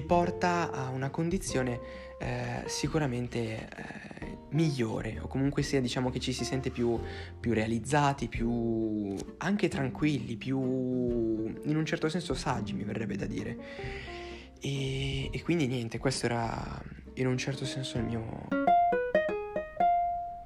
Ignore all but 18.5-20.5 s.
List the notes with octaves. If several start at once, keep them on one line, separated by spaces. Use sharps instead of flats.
C#4
F5
B4
D#5
G#4
D#5
F5